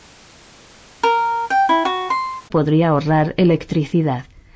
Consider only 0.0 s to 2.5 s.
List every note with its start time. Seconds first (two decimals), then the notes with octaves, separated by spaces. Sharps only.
1.03 A#4
1.50 G5
1.69 E4
1.85 F#4
2.10 C6